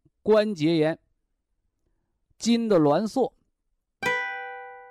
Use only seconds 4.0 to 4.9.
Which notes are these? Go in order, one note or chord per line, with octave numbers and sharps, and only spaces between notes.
B4 G5